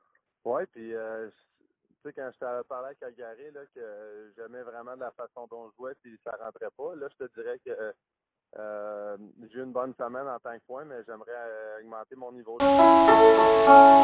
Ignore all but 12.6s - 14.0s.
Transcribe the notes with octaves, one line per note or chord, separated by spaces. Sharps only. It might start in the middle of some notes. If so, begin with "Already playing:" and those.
Already playing: C#4
E4
A3 A4
A3
C#4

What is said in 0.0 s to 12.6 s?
Oui, puis euh, tu sais, quand je t'avais parlé à Calgary, là, que j'aimais vraiment de la façon dont je jouais, puis ça rentrait pas, là, je te dirais que euh, j'ai eu une bonne semaine en tant que point, mais j'aimerais euh, augmenter mon niveau